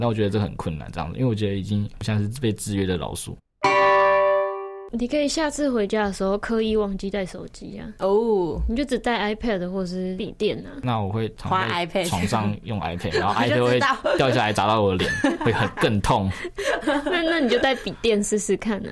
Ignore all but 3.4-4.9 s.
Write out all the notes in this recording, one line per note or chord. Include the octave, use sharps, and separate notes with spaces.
G4 D5 B5 C#6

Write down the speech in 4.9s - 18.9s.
你可以下次回家的时候刻意忘记带手机啊，哦，你就只带 iPad 或是笔电啊。那我会花 iPad。床上用 iPad，然后 iPad 会 掉下来砸到我的脸，会很更痛。那那你就带笔电试试看呢？